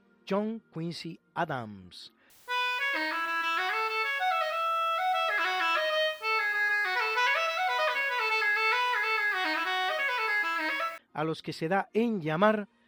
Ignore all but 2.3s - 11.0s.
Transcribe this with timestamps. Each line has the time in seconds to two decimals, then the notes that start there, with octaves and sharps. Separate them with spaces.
2.49 B4
2.80 C#5
2.95 D#4
3.11 E4
3.27 E4
3.42 E4
3.58 F#4
3.69 G#4
3.73 A4
3.89 A4
4.04 C#5
4.20 F#5
4.31 E5
4.41 D#5
4.52 E5
4.98 F#5
5.13 E5
5.29 G#4
5.39 E4
5.45 F#4
5.61 E4
5.77 D#5
5.92 D#5
6.23 A4
6.38 G#4
6.54 G#4
6.70 G#4
6.85 F#4
6.96 B4
7.00 A4
7.16 B4
7.27 C#5
7.36 E5
7.48 E5
7.58 F#5
7.68 B4
7.79 D#5
7.88 B4
7.95 C#5
8.10 B4
8.20 A4
8.30 A4
8.41 G#4
8.56 A4
8.72 B4
8.96 G#4
9.03 A4
9.19 G#4
9.34 F#4
9.45 D#4
9.56 E4
9.66 F#4
9.89 D#5
9.99 C#5
10.08 B4
10.18 A4
10.28 G#4
10.43 E4
10.59 D#4
10.70 C#5
10.80 E5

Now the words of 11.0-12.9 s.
a los que se da en llamar